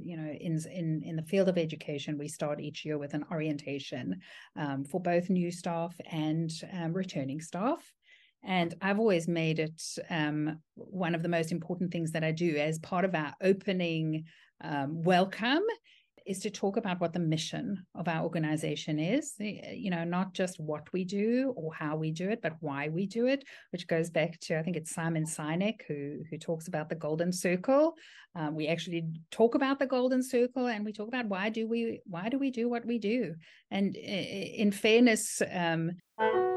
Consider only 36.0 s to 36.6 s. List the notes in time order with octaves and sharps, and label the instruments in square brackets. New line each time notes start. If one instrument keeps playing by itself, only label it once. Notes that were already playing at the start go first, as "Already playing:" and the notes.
[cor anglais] A3 [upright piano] B4
[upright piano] F#4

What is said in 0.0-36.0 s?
You know, in in in the field of education, we start each year with an orientation um, for both new staff and um, returning staff. And I've always made it um, one of the most important things that I do as part of our opening um, welcome is to talk about what the mission of our organization is you know not just what we do or how we do it but why we do it which goes back to i think it's simon sinek who who talks about the golden circle. Um, we actually talk about the golden circle and we talk about why do we why do we do what we do? And in fairness um,